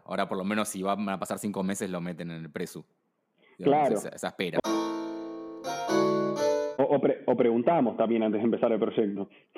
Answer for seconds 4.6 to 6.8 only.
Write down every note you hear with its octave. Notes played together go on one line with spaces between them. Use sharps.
E3 A3 C4 A#4 D#5
C4 F4 A#4
D3 E3 G#3 F#4 F#5 B5
D4 A4 B4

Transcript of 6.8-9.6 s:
O, preguntamos también antes de empezar el proyecto.